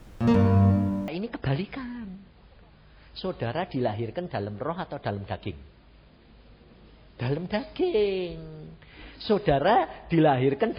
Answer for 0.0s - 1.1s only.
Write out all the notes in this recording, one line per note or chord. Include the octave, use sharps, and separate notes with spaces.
A#2
A#3
G2